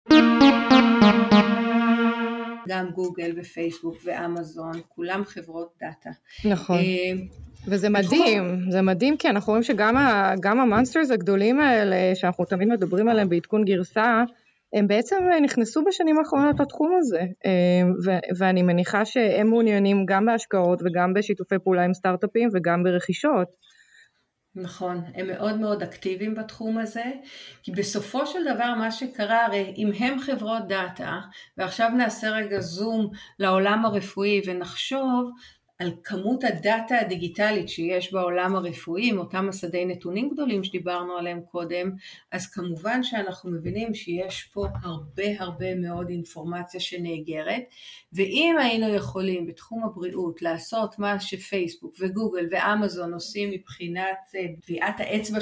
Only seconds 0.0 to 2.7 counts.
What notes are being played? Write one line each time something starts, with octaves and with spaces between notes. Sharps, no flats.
A#3 D#4
C#4
C4
G#3
G#3 A#3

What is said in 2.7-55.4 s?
גם גוגל ופייסבוק ואמזון, כולם חברות data. נכון. אה, וזה מדהים, בתחום... זה מדהים כי אנחנו רואים שגם ה monsters הגדולים האלה שאנחנו תמיד מדברים עליהם בעדכון גרסה, הם בעצם נכנסו בשנים האחרונות לתחום הזה, ו- ואני מניחה שהם מעוניינים גם בהשקעות וגם בשיתופי פעולה עם סטארט-אפים וגם ברכישות. נכון, הם מאוד מאוד אקטיביים בתחום הזה, כי בסופו של דבר מה שקרה, הרי אם הם חברות דאטה, ועכשיו נעשה רגע זום לעולם הרפואי ונחשוב על כמות הדאטה הדיגיטלית שיש בעולם הרפואי, עם אותם מסדי נתונים גדולים שדיברנו עליהם קודם, אז כמובן שאנחנו מבינים שיש פה הרבה הרבה מאוד אינפורמציה שנאגרת, ואם היינו יכולים בתחום הבריאות לעשות מה שפייסבוק וגוגל ואמזון עושים מבחינת אה, טביעת האצבע